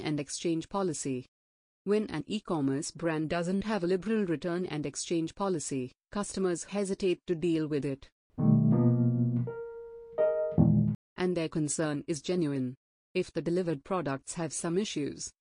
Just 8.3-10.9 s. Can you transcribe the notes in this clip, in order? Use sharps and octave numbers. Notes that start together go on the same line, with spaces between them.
D2 B2 D#3 G3 A3
B2 F3 A#3 B3
A#4
G#4 A#4 D#5
E2 A#2 D#3 G#3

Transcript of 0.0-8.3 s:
and exchange policy. When an e commerce brand doesn't have a liberal return and exchange policy, customers hesitate to deal with it.